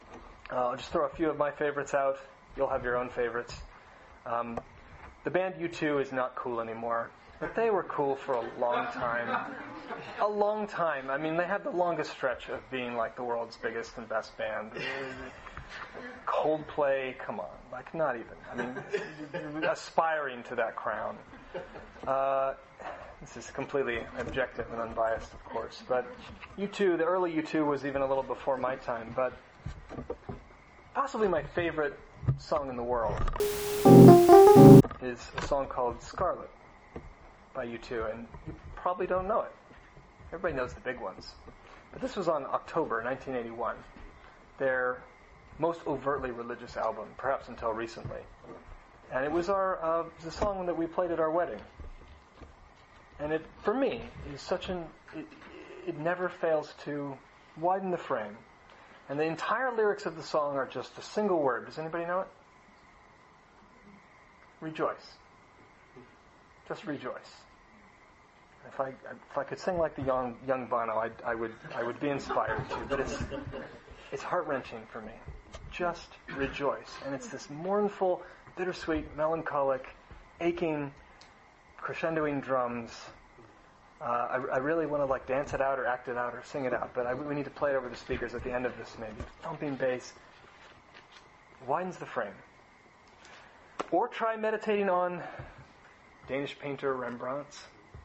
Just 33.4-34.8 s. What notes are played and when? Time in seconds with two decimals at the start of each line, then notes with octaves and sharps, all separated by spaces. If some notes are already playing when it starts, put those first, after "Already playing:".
Already playing: G#4
33.85 C3 F3 A#3 C#4 G4
34.08 F4
34.29 F4
34.32 G4
34.47 G#4
34.56 C3 D#3 G#3 C#4 G4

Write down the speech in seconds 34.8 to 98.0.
is a song called Scarlet by U2, and you probably don't know it. Everybody knows the big ones. But this was on October 1981, their most overtly religious album, perhaps until recently. And it was our uh, the song that we played at our wedding. And it, for me, is such an it, it never fails to widen the frame. And the entire lyrics of the song are just a single word. Does anybody know it? Rejoice. Just rejoice. If I if I could sing like the young young Bono, I, I would I would be inspired to. But it's it's heart wrenching for me. Just rejoice, and it's this mournful, bittersweet, melancholic, aching, crescendoing drums. Uh, I, I, really want to like dance it out or act it out or sing it out, but I, we need to play it over the speakers at the end of this maybe. Thumping bass widens the frame. Or try meditating on Danish painter Rembrandt's